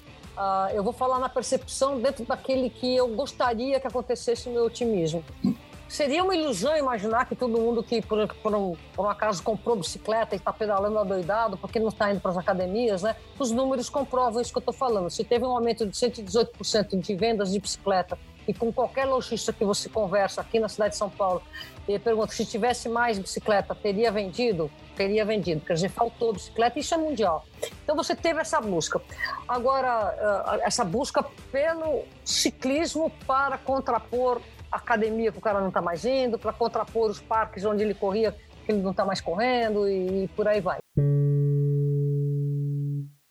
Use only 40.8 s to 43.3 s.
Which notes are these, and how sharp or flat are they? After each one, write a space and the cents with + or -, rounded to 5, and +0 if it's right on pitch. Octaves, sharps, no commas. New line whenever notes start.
D3 -45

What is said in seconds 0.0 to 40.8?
Uh, eu vou falar na percepção dentro daquele que eu gostaria que acontecesse o meu otimismo. Seria uma ilusão imaginar que todo mundo que, por, por, um, por um acaso, comprou bicicleta e está pedalando adoidado porque não está indo para as academias, né? Os números comprovam isso que eu estou falando. Se teve um aumento de 118% de vendas de bicicleta e com qualquer lojista que você conversa aqui na cidade de São Paulo, ele pergunta se tivesse mais bicicleta, teria vendido? Teria vendido. Quer dizer, faltou bicicleta, isso é mundial. Então você teve essa busca. Agora, eh, essa busca pelo ciclismo para contrapor a academia que o cara não está mais indo, para contrapor os parques onde ele corria que ele não está mais correndo e, e, por aí vai.